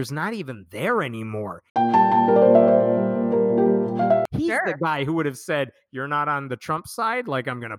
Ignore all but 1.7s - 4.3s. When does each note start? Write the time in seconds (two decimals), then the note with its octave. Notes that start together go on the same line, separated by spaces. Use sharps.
1.76 A#2 G5
1.93 G3 A5
2.11 A#2 A5
2.28 G3 A#4
2.36 D5
2.42 A#2 C5
2.55 E5
2.62 G3
2.68 C5
2.80 A#2
2.97 G3
3.15 A#2
3.32 G3 A#4
3.49 A#2
3.58 G4
3.66 G3
3.84 A#2
3.99 G3 F5
4.10 E5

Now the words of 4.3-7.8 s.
He's Sure. the guy who would have said, You're not on the Trump side, like I'm gonna